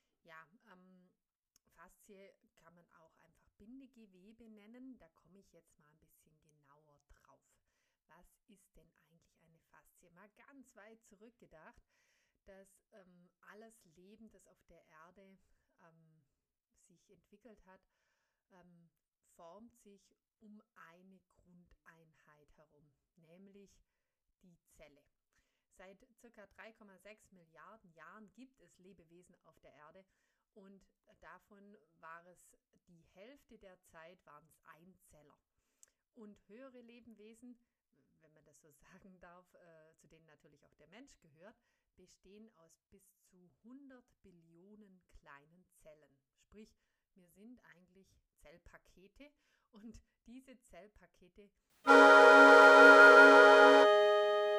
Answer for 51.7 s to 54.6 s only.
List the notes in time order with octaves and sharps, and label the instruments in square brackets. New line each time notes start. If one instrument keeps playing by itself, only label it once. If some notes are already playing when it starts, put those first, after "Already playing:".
[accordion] C#4 A#4 B4 [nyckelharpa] G#4 D#5 [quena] F6